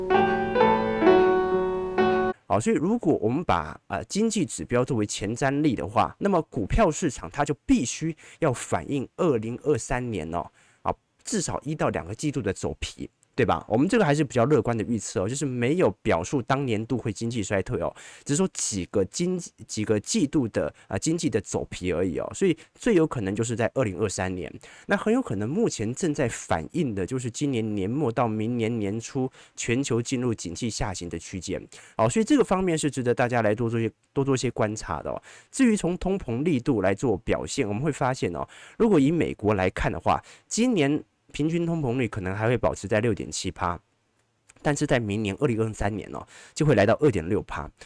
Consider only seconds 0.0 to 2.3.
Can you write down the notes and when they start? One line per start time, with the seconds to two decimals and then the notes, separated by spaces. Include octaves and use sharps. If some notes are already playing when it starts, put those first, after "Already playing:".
Already playing: F#3
0.10 F#4
0.14 A2 G4
0.55 B4
0.60 A2 A4
1.01 E4
1.06 F#3 F#4
1.52 F#3
1.98 A2 F#4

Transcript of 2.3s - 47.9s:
好，所以如果我们把呃经济指标作为前瞻力的话，那么股票市场它就必须要反映二零二三年哦。至少一到两个季度的走皮，对吧？我们这个还是比较乐观的预测哦，就是没有表述当年度会经济衰退哦，只是说几个经几个季度的啊经济的走皮而已哦，所以最有可能就是在二零二三年，那很有可能目前正在反映的就是今年年末到明年年初全球进入景气下行的区间哦，所以这个方面是值得大家来多做些多做些观察的哦。至于从通膨力度来做表现，我们会发现哦，如果以美国来看的话，今年。平均通膨率可能还会保持在六点七趴，但是在明年二零二三年哦，就会来到二点六趴，